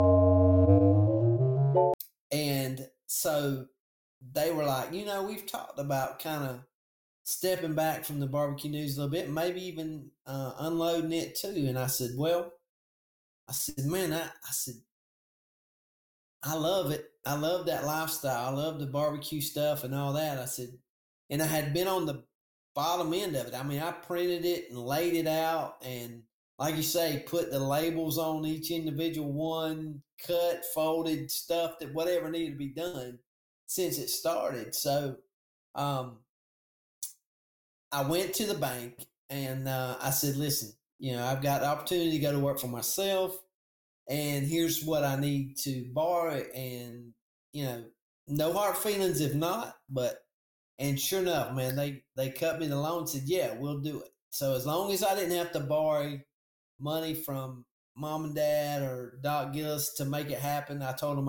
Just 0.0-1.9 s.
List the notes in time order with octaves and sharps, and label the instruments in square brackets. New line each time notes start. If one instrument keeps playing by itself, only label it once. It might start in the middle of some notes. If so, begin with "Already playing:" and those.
Already playing: [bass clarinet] F#2 [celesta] A#4 D#5 G#5 C6
[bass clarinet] G2
G2
G#2
A2
A#2
C3
C#3
[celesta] F#4 A4 C#5 F5 A5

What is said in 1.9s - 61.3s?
and so they were like, you know, we've talked about kind of stepping back from the barbecue news a little bit, maybe even uh, unloading it too. And I said, well, I said, man, I, I said, I love it. I love that lifestyle. I love the barbecue stuff and all that. I said, and I had been on the bottom end of it. I mean, I printed it and laid it out and like you say, put the labels on each individual one, cut, folded stuff that whatever needed to be done since it started. So, um, I went to the bank and uh, I said, listen, you know, I've got the opportunity to go to work for myself, and here's what I need to borrow. And, you know, no hard feelings if not, but, and sure enough, man, they, they cut me the loan and said, yeah, we'll do it. So as long as I didn't have to borrow money from mom and dad or Doc Gillis to make it happen, I told them